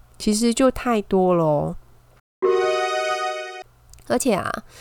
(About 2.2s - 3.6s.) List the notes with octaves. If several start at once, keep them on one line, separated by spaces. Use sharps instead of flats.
F#4 G4 A#4 D#5 F#5 D#6